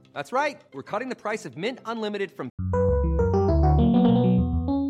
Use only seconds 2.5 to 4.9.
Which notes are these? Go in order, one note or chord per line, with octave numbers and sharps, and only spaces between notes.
F#2
F#2 B4
C#2
E3
F#2 A#4
G3 G4
D2 E4
D3 F#4
F#3 A#3
F#3 B3
B2 A#3
B3
F#3
E2
E2
C#4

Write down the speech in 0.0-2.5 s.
That's right. We're cutting the price of Mint Unlimited from